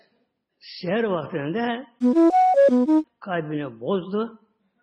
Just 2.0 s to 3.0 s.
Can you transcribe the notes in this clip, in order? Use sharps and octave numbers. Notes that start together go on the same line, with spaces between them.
B3
E4
F#5
C#5
B3
D#4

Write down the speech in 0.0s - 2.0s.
seher vaktinde